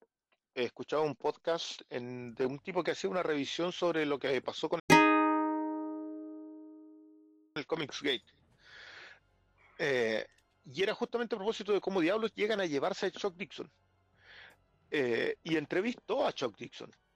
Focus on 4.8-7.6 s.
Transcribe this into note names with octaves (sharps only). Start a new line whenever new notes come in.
D#4 G#4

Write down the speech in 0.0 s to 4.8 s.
escuchado un podcast de un tipo que hacía una revisión sobre lo que pasó con